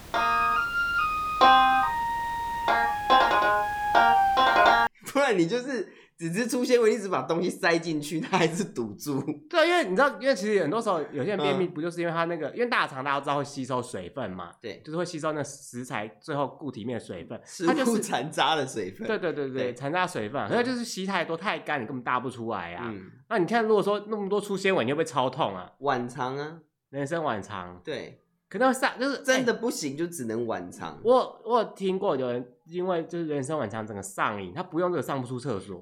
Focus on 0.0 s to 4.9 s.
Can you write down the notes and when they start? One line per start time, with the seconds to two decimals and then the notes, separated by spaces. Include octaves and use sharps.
0.14 A#3 D#6
0.56 F6
0.72 F6
0.93 F6
0.98 D#6
1.41 C4
1.83 A#5
2.68 A#3 G#5
3.10 C4
3.20 A#3
3.31 G#3
3.42 G#3
3.94 A#3 G5
4.37 C4
4.47 A#3
4.56 G#3 F5
4.65 A#3 G5
4.71 G#5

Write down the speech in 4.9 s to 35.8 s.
不然你就是。只是粗纤维，一直把东西塞进去，它还是堵住。对啊，因为你知道，因为其实很多时候有些人便秘，不就是因为它那个，嗯、因为大肠大家都知道会吸收水分嘛，对，就是会吸收那食材最后固体面的水分，它就是残渣的水分。对对对对，残渣水分，所以就是吸太多太干，你根本大不出来啊。嗯、那你看，如果说那么多粗纤维，你会不会超痛啊？晚肠啊，人参晚肠，对。可能上就是真的不行，欸、就只能晚肠。我我有听过有人因为就是人生晚肠整个上瘾，他不用这个上不出厕所。